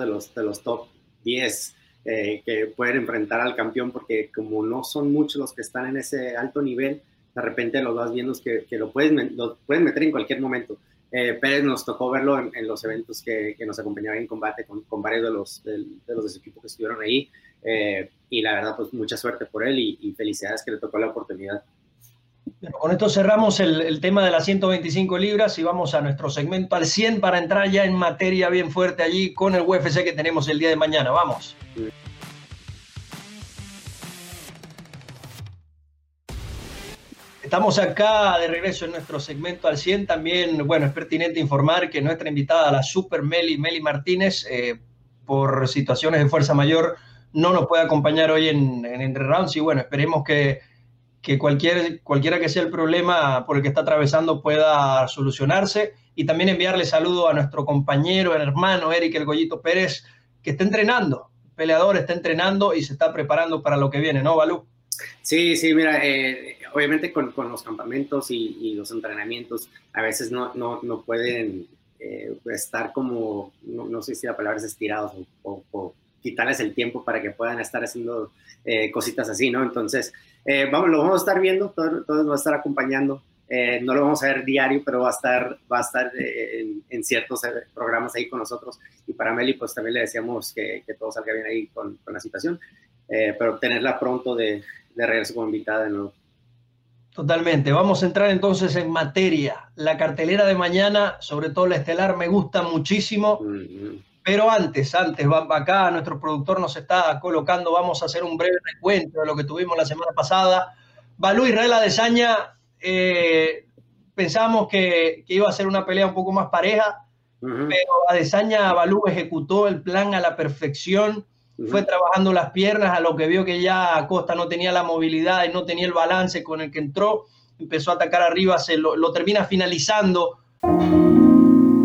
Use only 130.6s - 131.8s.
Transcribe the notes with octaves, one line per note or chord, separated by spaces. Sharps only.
F4
F3 D#4
D#4
A#2
C4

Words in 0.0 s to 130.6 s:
de, los, de los top 10 eh, que pueden enfrentar al campeón, porque como no son muchos los que están en ese alto nivel, de repente los vas viendo que, que lo, pueden, lo pueden meter en cualquier momento. Eh, Pérez nos tocó verlo en, en los eventos que, que, nos acompañaban en combate con, con varios de los, de, de los equipos que estuvieron ahí. Eh, y la verdad, pues mucha suerte por él y, y, felicidades que le tocó la oportunidad. Bueno, con esto cerramos el, el, tema de las 125 libras y vamos a nuestro segmento al 100 para entrar ya en materia bien fuerte allí con el UFC que tenemos el día de mañana. Vamos. Sí. Estamos acá de regreso en nuestro segmento al 100. También, bueno, es pertinente informar que nuestra invitada, la Super Meli, Meli Martínez, eh, por situaciones de fuerza mayor, no nos puede acompañar hoy en, en Entre Rounds. Y bueno, esperemos que, que cualquier, cualquiera que sea el problema por el que está atravesando pueda solucionarse. Y también enviarle saludo a nuestro compañero, el hermano Eric El Goyito Pérez, que está entrenando. El peleador está entrenando y se está preparando para lo que viene, ¿no, Balú? Sí, sí, mira, eh, obviamente con, con, los campamentos y, y, los entrenamientos a veces no, no, no pueden eh, estar como, no, no, sé si la palabra es estirados o, quitarles el tiempo para que puedan estar haciendo eh, cositas así, ¿no? Entonces, eh, vamos, lo vamos a estar viendo, todos, todos nos va a estar acompañando. Eh, no lo vamos a ver diario, pero va a estar, va a estar en, en, ciertos programas ahí con nosotros. Y para Meli, pues también le decíamos que, que todo salga bien ahí con, con la situación, pero tenerla pronto de, de regreso como invitada de nuevo. Totalmente. Vamos a entrar entonces en materia. La cartelera de mañana, sobre todo la estelar, me gusta muchísimo. -hmm. Pero antes, antes, acá nuestro productor nos está colocando, vamos a hacer un breve recuento de lo que tuvimos la semana pasada. Balú Israel Adesanya, eh, pensamos que, que, iba a ser una pelea un poco más pareja, uh -huh. pero Adesanya Balú ejecutó el plan a la perfección, uh -huh. fue trabajando las piernas, a lo que vio que ya Acosta no tenía la movilidad y no tenía el balance con el que entró, empezó a atacar arriba, se lo, lo termina finalizando